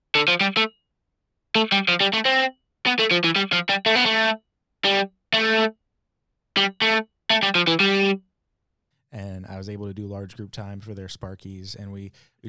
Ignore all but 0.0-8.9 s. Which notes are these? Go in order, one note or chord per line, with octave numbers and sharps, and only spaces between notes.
D3
F3
G3
A3
A3
G3
F3
G3
A3
C4
B3
A3
F3
E3
G3
F3
G3
A3
B3
A3
G3
A3
G3
A3
A3
G3
F3
E3
G3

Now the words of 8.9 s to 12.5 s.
and I was able to do large group time for their Sparkies, and we we